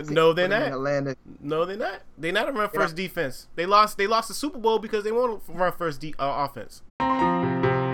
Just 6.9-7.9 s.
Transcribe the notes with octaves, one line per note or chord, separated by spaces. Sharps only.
C4 A#5
C6
F3 A#5
C3
C3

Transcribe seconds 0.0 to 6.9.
team No, they're not. Atlanta. No, they're not. They're not a run They're first defense. They lost. They lost the Super Bowl because they won't run first de- uh, offense.